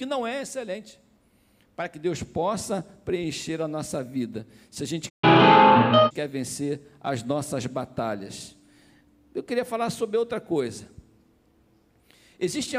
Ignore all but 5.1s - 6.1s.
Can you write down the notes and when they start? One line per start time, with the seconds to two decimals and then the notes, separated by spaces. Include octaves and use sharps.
5.24 C3 E3 F#3 E4 G4 G#4
5.39 G#3 C4 G#4 A4
5.76 A#2
5.94 D#5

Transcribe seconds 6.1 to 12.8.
quer vencer as nossas batalhas. Eu queria falar sobre outra coisa. Existem